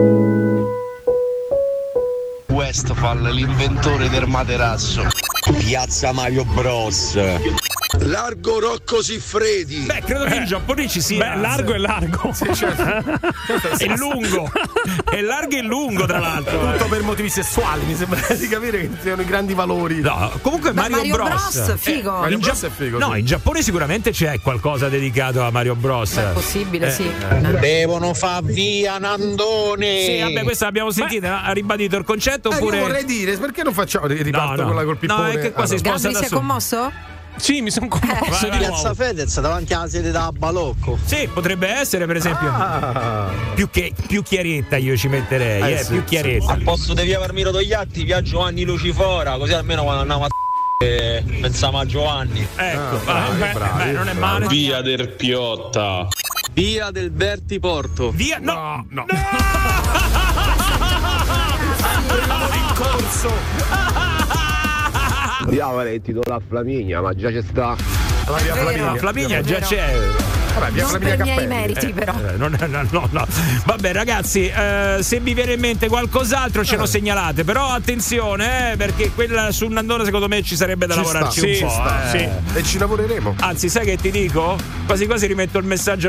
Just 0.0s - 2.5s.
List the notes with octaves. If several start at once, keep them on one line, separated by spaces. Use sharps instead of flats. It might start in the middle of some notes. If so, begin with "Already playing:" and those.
Already playing: A2 G#3 C#4 B4
B4
C#5
B4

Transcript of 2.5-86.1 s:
Westphal, l'inventore del materasso. Piazza Mario Bros. Largo Rocco Siffredi. Beh, credo che in Giappone ci sia. Beh, largo è largo. è lungo. È largo e lungo, tra l'altro. Tutto per motivi sessuali, mi sembra di capire che siano i grandi valori. No, comunque Beh, Mario, Mario Bros. Bros, figo. Eh, Mario in Bros Gia- è figo, No, sì. in Giappone sicuramente c'è qualcosa dedicato a Mario Bros. Beh, è possibile, Eh, sì. Devono far via Nandone. Sì, vabbè, questa l'abbiamo sentita, ha ribadito il concetto Eh, io oppure. vorrei dire, perché non facciamo riparto No, no. quella col pippone? No, è che qua si sposta Gabri si è commosso? Sì, mi sono commosso di Piazza nuovo. Fedez davanti alla sede da Balocco. Sì, potrebbe essere, per esempio. Ah. Più, che, più chiaretta io ci metterei, Eh, eh, sì, più chiaretta. Al posto di via Parmiro Togliatti, via Giovanni Lucifora, così almeno quando andiamo a eh, pensiamo a Giovanni. Ecco, Ah, vai, bravi, beh, bravi, beh, non è male. Via del Piotta. Via del Berti Porto. Via, no, no. in corso. Io avrei titolo a Flaminia, ma già c'è sta. La via. Flaminia. La Flaminia È già c'è. Vabbè, via Non Flaminia per i miei meriti, però. Eh, non- no, no, no. Vabbè, ragazzi, eh, se vi viene in mente qualcos'altro ce lo segnalate. Però attenzione, eh, perché quella su Nandone, secondo me, ci sarebbe da Ci lavorarci sta, un ci po'. sta. eh. E ci lavoreremo. Anzi, sai che ti dico? Quasi quasi rimetto il messaggio